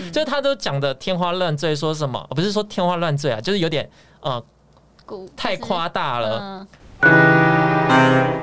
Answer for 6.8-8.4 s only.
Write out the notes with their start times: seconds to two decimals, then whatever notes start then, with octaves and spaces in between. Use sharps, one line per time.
7.03 C#3 E3 D#4 G4 F#6
7.90 C3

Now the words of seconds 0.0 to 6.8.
就是他都讲的天花乱坠，说什么？不是说天花乱坠啊，就是有点呃，太夸大了。